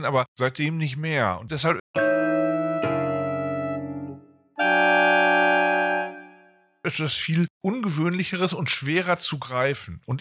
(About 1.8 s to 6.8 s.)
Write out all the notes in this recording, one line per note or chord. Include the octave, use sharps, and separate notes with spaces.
E3 D#4 C#5 E5 G6
F#2 C#3 D4 E4 G#4 A#4
F#3 D4 F5 G5 G#5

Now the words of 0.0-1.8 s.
aber seitdem nicht mehr. Und deshalb